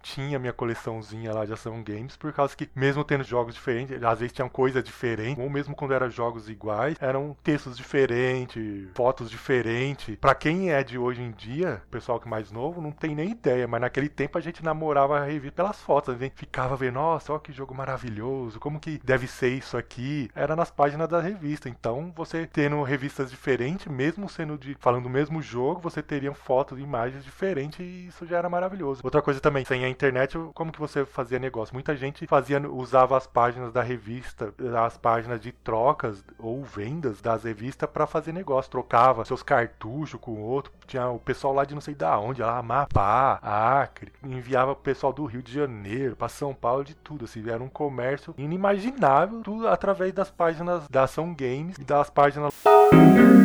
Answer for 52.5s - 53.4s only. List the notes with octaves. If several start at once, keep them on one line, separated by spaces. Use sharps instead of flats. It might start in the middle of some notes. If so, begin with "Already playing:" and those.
G#4 E5 F#5 A#5 D#6
E3 G3 C4 D#4 F#4
G3 A#3 C4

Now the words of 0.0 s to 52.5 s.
Tinha minha coleçãozinha lá de Ação Games, por causa que, mesmo tendo jogos diferentes, às vezes tinham coisas diferentes, ou mesmo quando eram jogos iguais, eram textos diferentes, fotos diferentes. Para quem é de hoje em dia, o pessoal que é mais novo, não tem nem ideia, mas naquele tempo a gente namorava a revista pelas fotos, a gente ficava vendo, nossa, olha que jogo maravilhoso, como que deve ser isso aqui? Era nas páginas da revista. Então, você tendo revistas diferentes, mesmo sendo de falando do mesmo jogo, você teria fotos e imagens diferentes e isso já era maravilhoso. Outra coisa também, sem a internet, como que você fazia negócio? Muita gente fazia, usava as páginas da revista, as páginas de trocas ou vendas das revistas para fazer negócio. Trocava seus cartuchos com outro. Tinha o pessoal lá de não sei da onde, lá, Amapá, Acre. Enviava o pessoal do Rio de Janeiro, para São Paulo, de tudo. Assim, era um comércio inimaginável, tudo através das páginas da Ação Games e das páginas